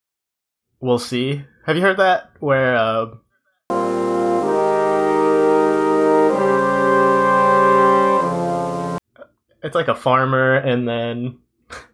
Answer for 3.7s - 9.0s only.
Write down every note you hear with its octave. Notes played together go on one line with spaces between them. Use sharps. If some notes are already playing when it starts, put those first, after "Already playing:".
Already playing: A#2 G3 C4 F4
D#3 G#3 D#4 G4 A#4
C#3 G3 C#4 G4 C5
F2 C#3 F3